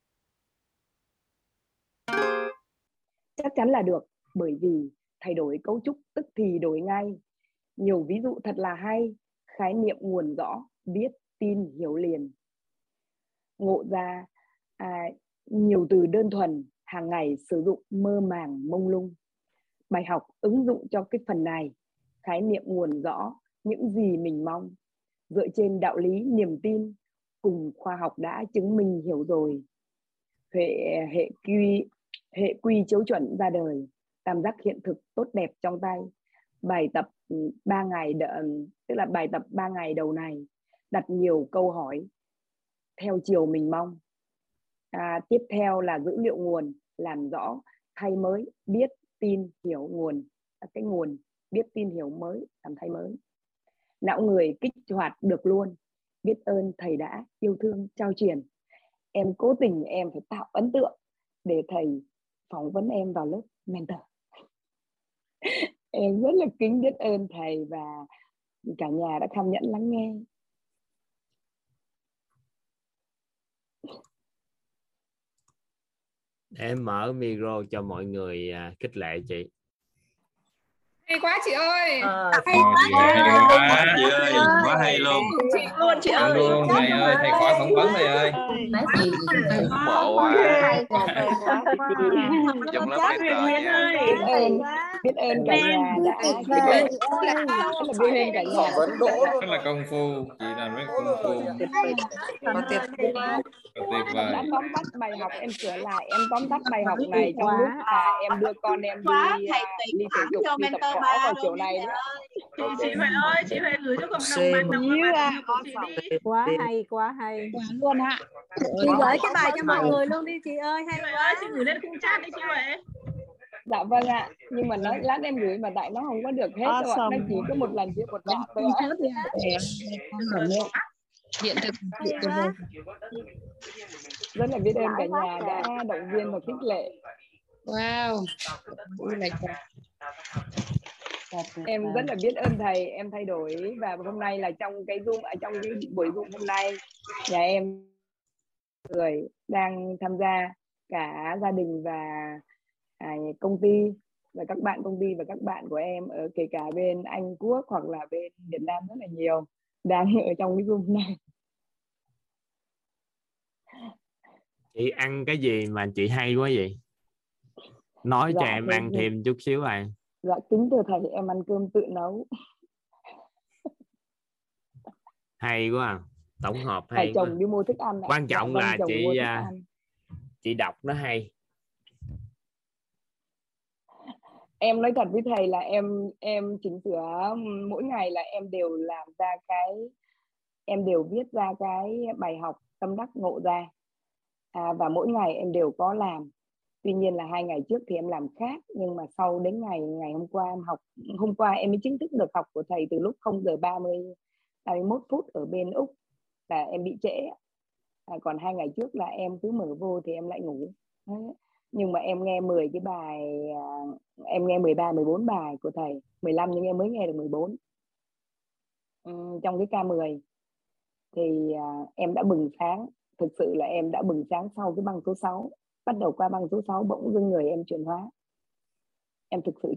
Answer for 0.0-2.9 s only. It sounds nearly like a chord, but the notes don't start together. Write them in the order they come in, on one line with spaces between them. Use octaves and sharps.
A#3 G4 G#4 C5